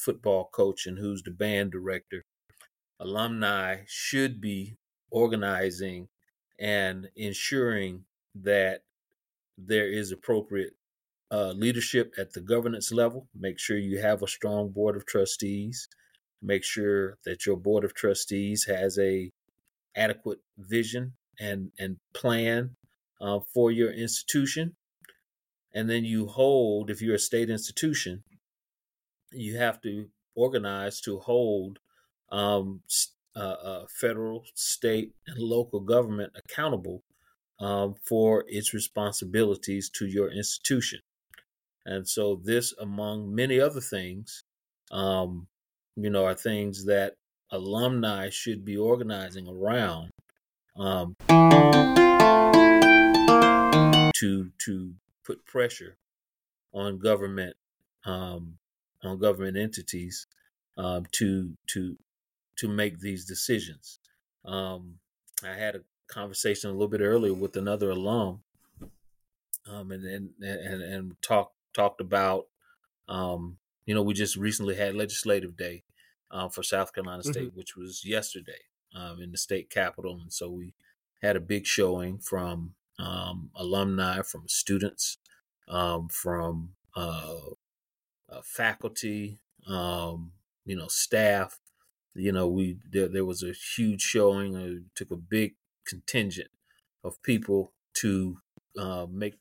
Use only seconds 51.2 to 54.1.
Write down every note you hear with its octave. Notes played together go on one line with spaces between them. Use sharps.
E3
D3
C4
F4
A3
E4
G5
A5
A#3
C5
D#3
F#5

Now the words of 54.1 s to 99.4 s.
to to put pressure on government um, on government entities um, to to to make these decisions. Um, I had a conversation a little bit earlier with another alum, um, and and and and talked talked about um, you know we just recently had Legislative Day uh, for South Carolina mm-hmm. State, mm-hmm. which was yesterday um, in the state capitol, and so we had a big showing from um, alumni, from students, um, from uh, uh, faculty, um, you know, staff. You know, we there, there was a huge showing. It took a big contingent of people to uh, make